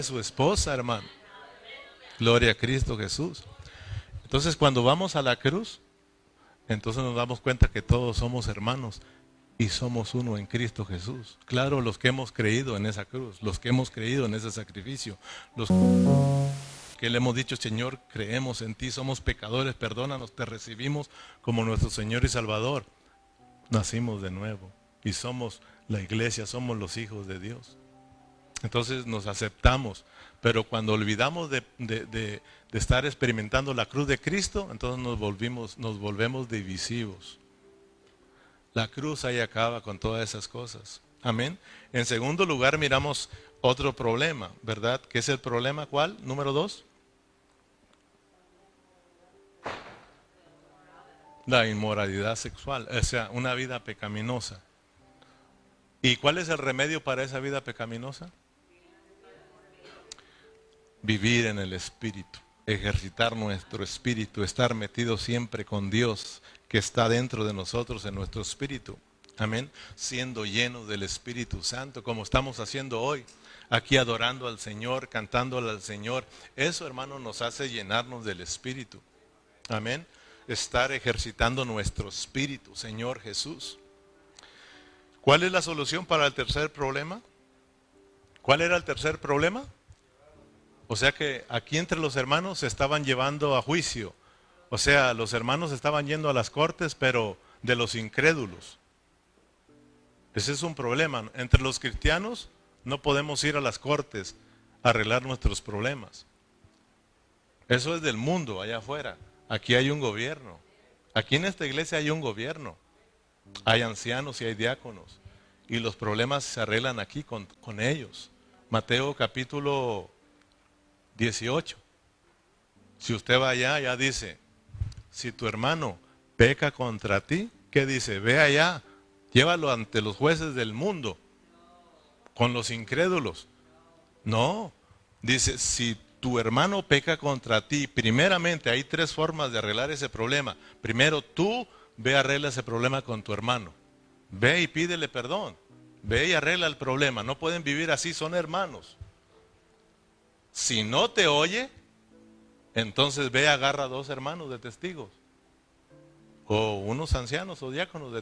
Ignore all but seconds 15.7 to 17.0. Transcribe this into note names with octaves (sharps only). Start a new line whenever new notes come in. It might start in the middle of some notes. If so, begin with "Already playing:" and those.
Already playing: F#2
B3
C#3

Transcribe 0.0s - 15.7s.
su esposa, hermano. Gloria a Cristo Jesús. Entonces cuando vamos a la cruz, entonces nos damos cuenta que todos somos hermanos y somos uno en Cristo Jesús. Claro, los que hemos creído en esa cruz, los que hemos creído en ese sacrificio, los